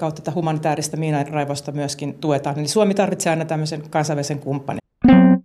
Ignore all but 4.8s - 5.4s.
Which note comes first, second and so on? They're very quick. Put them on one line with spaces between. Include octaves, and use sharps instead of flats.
B3 C4 F#3